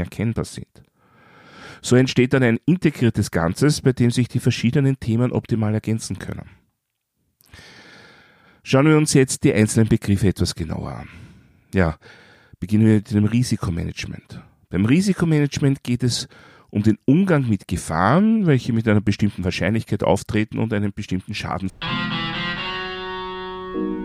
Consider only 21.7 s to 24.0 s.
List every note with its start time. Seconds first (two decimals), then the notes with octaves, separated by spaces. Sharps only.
21.83 E3
21.88 C3 D#3 F3 G#3 B3
22.12 E3
22.35 F3
22.58 F#3
23.74 G3 B3 D#4 F#4 A#4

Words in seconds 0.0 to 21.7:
erkennbar sind. So entsteht dann ein integriertes Ganzes, bei dem sich die verschiedenen Themen optimal ergänzen können. Schauen wir uns jetzt die einzelnen Begriffe etwas genauer an. Ja, beginnen wir mit dem Risikomanagement. Beim Risikomanagement geht es um den Umgang mit Gefahren, welche mit einer bestimmten Wahrscheinlichkeit auftreten und einen bestimmten Schaden